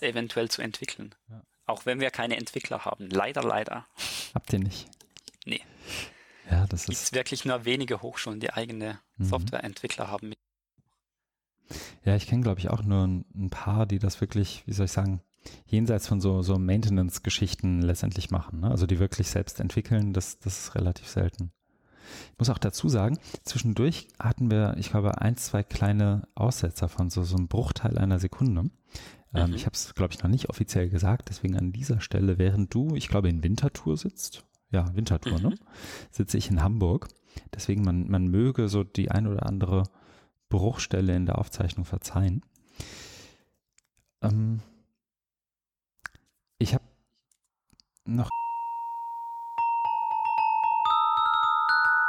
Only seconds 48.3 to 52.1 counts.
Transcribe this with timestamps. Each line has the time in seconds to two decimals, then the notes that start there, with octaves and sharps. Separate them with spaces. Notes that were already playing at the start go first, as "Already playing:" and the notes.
Already playing: A#5
49.58 A#5
49.85 A5
50.11 A5
50.25 A#5
50.38 A5
50.64 A#5
50.85 D#6
50.90 E6
51.17 E6
51.26 F6
51.34 E6
51.43 D#6
51.69 F#6
51.85 F#6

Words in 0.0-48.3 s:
eventuell zu entwickeln. Ja. Auch wenn wir keine Entwickler haben. Leider, leider. Habt ihr nicht? Nee. Ja, das ist. Wirklich nur wenige Hochschulen, die eigene mhm. Softwareentwickler haben. Ja, ich kenne, glaube ich, auch nur ein paar, die das wirklich, wie soll ich sagen, jenseits von so, so Maintenance-Geschichten letztendlich machen. Ne? Also die wirklich selbst entwickeln, das, das ist relativ selten. Ich muss auch dazu sagen, zwischendurch hatten wir, ich glaube, ein, zwei kleine Aussetzer von so, so einem Bruchteil einer Sekunde. Ähm, mhm. ich habe es, glaube ich, noch nicht offiziell gesagt, deswegen an dieser Stelle, während du, ich glaube, in Wintertour sitzt ja, Wintertour, ne? mhm. ne? Sitze ich in Hamburg. Deswegen, man, man möge so die ein oder andere Bruchstelle in der Aufzeichnung verzeihen. Ähm, ich habe noch